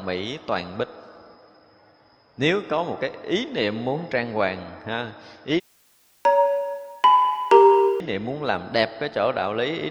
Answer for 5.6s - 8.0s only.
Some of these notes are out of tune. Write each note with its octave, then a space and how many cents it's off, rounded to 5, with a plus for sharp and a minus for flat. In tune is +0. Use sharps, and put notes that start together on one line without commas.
C#5 +30 A#5 +10
G#5 +40 B5 +20
G4 +10 A#4 +0 A#5 +0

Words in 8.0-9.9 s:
niệm muốn làm đẹp cái chỗ đạo lý, ý